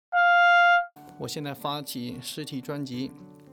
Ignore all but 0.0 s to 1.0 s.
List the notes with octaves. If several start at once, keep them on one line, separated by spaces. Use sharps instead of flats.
F5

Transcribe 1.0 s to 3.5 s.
我现在发起实体专辑